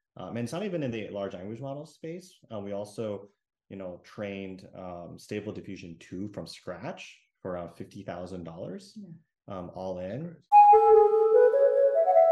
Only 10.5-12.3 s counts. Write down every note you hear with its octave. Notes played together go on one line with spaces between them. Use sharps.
G#5
A4
G#4
A4
B4
C#5
C#5
E5
F#5
E5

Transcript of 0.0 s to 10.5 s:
Um, and it's not even in the large language model space. Uh, we also you know, trained um, Stable Diffusion 2 from scratch for around $50,000 yeah. um, all in.